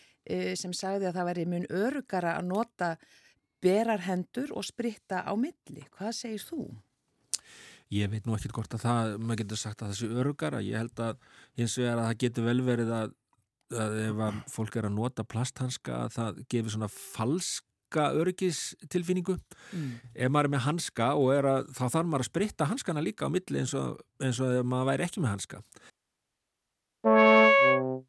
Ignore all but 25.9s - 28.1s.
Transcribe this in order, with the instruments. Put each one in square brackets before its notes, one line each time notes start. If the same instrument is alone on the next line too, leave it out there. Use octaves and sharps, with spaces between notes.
[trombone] A3 [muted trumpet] C#5
[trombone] C3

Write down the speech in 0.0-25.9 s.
sem sagði að það væri mun örugara að nota berar hendur og spritta á milli. Hvað segir þú? Ég veit nú ekkert hvort að það, maður getur sagt að það sé örugara. Ég held að hins vegar að það getur vel verið að, að ef að fólk er að nota plasthanska að það gefur svona falsk öryggistilfinningu. Mm. ef maður er með hanska og er að þá þarf maður að spritta hanskana líka á milli eins og, eins og ef maður væri ekki með hanska.